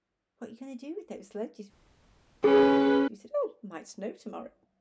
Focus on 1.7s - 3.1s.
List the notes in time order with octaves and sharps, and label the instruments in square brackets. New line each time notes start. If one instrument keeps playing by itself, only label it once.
[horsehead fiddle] C#4 B4 [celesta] G#4